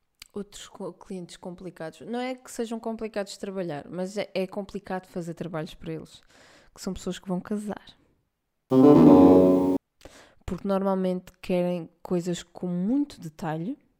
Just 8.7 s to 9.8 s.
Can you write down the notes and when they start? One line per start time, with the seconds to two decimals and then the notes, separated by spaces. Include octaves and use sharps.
8.71 C3
8.83 D3
8.94 E2
9.06 F#2